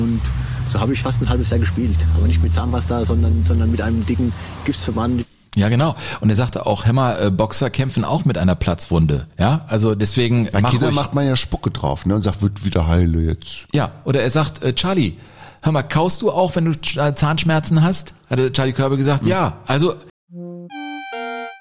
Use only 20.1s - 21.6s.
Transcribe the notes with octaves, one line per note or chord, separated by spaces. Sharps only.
F3
D4 G5
B3 A#4 F5